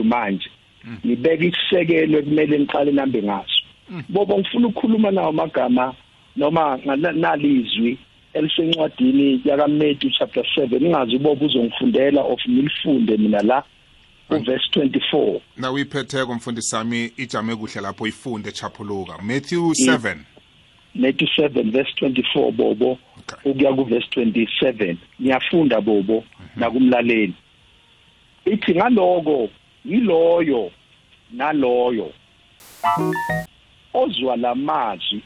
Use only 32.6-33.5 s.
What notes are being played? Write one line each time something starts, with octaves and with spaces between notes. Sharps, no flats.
F5 A5 B5 D6 E6
E3 D#4 F#4
A#5 A6
G#1 E3 D#5 F#5 A#6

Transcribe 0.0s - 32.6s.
manje. Ngibeka isisekelo ekumele niqale nambe ngaso. Bobo ngifuna ukukhuluma nawo amagama noma nalizwi elisencwadini yaka Matthew chapter 7 ingazi bobo uzongifundela of nilifunde mina la. Uverse 24 na uyiphetheko mfundisi sami ijame kuhle lapho ifunde chapuluka Matthew 7 Matthew 7 verse 24 bobo. Ukuya ku verse 27 ngiyafunda bobo nakumlaleli. Ithi ngaloko yiloyo naloyo